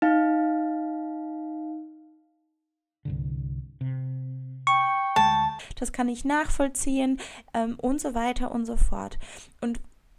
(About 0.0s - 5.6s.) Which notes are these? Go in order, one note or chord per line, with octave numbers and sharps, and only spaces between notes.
D#4 F5
C2 G2 D3
C3
G5 C#6
D2 G#3 A5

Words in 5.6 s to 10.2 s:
das kann ich nachvollziehen ähm, und so weiter und so fort. Und